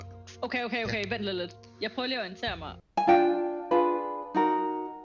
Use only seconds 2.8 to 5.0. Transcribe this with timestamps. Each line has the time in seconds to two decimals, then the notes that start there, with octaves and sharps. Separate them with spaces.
2.97 G#5
3.07 D4 F4 G5
3.71 D4 F4 G#4 B4
4.34 D#4 F#4 A#4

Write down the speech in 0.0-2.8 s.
Okay, okay, okay, ja. vent lidt. Jeg prøver lige at orientere mig.